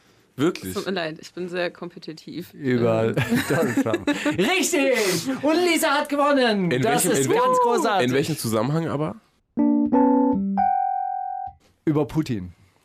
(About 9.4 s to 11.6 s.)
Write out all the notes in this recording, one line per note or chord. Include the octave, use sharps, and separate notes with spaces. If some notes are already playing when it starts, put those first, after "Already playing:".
A#3 D4
B3 C#4 B4 A5
G3
F#5 G5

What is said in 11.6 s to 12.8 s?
Über Putin.